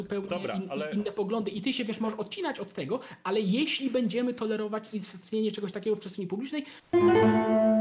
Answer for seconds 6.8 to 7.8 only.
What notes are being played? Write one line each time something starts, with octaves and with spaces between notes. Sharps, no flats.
F4
G#3
F#4
A4
A3